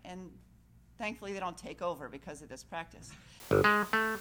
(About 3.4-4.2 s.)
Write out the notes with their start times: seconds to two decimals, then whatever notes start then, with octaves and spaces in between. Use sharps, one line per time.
3.51 G1
3.64 G#3
3.93 A3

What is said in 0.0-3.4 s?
And thankfully they don't take over because of this practice.